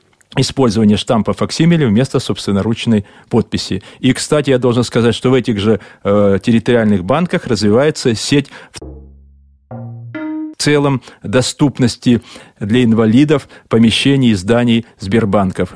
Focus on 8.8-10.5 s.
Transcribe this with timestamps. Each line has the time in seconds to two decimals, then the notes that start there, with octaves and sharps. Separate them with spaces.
8.82 C#2
9.71 A#2
10.15 D#4